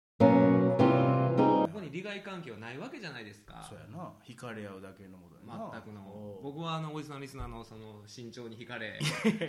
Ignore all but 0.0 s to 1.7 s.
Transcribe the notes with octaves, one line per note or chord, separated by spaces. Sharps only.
B2 F#3 A#3 C#4
C3 E3 G3 C4 F4
G3 C4 D#4 G#4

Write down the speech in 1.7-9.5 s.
ここに利害関係はないわけじゃないですか。そうやな。惹かれ合うだけのものやな全くの。僕はあのおじさんリスナーのその身長に惹かれ。